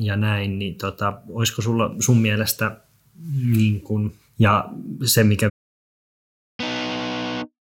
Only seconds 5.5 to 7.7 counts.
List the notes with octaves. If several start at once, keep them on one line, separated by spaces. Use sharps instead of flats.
B3 D#4